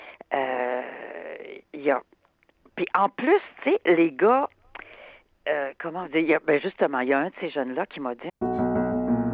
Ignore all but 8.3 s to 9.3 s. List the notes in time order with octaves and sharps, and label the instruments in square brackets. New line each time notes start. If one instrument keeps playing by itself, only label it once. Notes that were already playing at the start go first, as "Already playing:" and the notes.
[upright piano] B1 F#4
B1
B1
B1
A#2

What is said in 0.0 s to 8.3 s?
euh, il y a. Puis en plus, tu sais, les gars, euh, comment dire, ben justement, il y a un de ces jeunes-là qui m'a dit